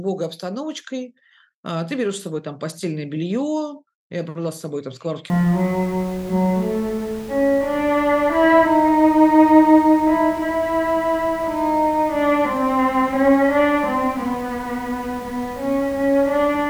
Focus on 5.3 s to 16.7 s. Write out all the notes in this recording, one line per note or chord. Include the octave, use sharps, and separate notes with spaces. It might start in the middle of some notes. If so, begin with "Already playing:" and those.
Already playing: F3
F#3
F#3
A3
C#4
D4
E4
D#4
E4
E4
D#4
D4
C4
C#4
D4
C4
B3
B3
C#4
C#4
D4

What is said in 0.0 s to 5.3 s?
убогой обстановочкой. А, ты берешь с собой там постельное белье, я брала с собой там сковородки,